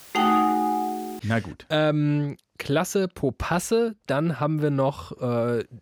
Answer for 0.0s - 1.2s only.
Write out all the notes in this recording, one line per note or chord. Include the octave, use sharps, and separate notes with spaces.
A3 D#4 F#4 G#4 G5